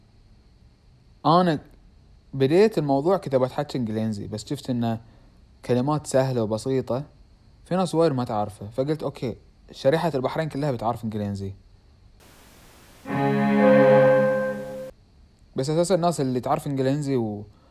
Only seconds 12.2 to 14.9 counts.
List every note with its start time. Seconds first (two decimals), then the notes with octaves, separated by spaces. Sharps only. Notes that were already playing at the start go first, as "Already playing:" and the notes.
13.08 C#3 G#3
13.60 C5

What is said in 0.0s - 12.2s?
أنا بديت الموضوع كنت بتحكي إنجليزي بس شفت انه كلمات سهلة وبسيطة. في ناس وايد ما تعرفه فقلت أوكي شريحة البحرين كلها بتعرف إنجليزي.